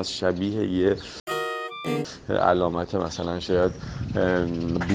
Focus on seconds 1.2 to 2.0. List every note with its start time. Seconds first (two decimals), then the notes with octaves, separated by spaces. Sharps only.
1.27 F4 F#4 A#4 D#5
1.70 D6
1.85 E2 D3 A#3